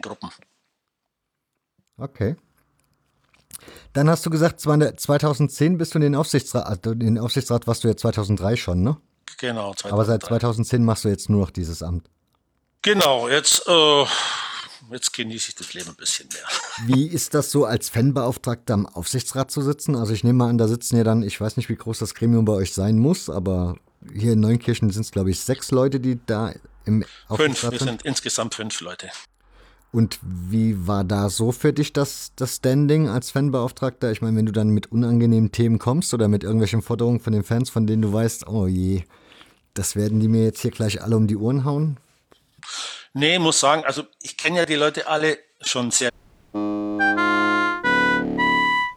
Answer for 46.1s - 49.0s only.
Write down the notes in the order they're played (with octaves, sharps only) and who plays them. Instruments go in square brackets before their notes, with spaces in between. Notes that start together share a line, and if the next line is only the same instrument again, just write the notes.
[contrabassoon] G#2
[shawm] G5
F4
[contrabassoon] D1 [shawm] B4
[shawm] B5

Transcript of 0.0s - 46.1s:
Gruppen. Okay. Dann hast du gesagt, 2010 bist du in den Aufsichtsrat, also in den Aufsichtsrat warst du ja 2003 schon, ne? Genau. 2003. Aber seit 2010 machst du jetzt nur noch dieses Amt. Genau, jetzt, äh, jetzt genieße ich das Leben ein bisschen mehr. Wie ist das so, als Fanbeauftragter am Aufsichtsrat zu sitzen? Also ich nehme mal an, da sitzen ja dann, ich weiß nicht, wie groß das Gremium bei euch sein muss, aber hier in Neunkirchen sind es, glaube ich, sechs Leute, die da im Aufsichtsrat fünf, wir sind insgesamt fünf Leute. Und wie war da so für dich das, das Standing als Fanbeauftragter? Ich meine, wenn du dann mit unangenehmen Themen kommst oder mit irgendwelchen Forderungen von den Fans, von denen du weißt, oh je, das werden die mir jetzt hier gleich alle um die Ohren hauen? Nee, muss sagen, also ich kenne ja die Leute alle schon sehr